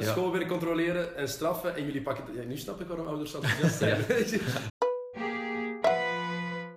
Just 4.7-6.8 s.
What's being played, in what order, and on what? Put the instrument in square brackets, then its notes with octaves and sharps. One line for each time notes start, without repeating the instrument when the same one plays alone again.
[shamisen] B4
[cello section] A#3 G4 G#4
[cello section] F3 B4 [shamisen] E5 F#5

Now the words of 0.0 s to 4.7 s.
Schoolwerk controleren en straffen en jullie pakken... Ja, nu snap ik waarom ouders enthousiast zijn.